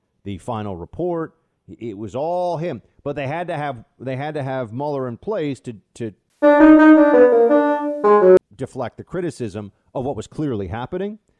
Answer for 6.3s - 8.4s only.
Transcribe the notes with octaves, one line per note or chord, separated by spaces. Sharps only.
D4
D#4
D#4
D4
B3
A#3
D4
G#3
F#3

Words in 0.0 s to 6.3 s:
the final report. It was all him. But they had to have they had to have Mueller in place to to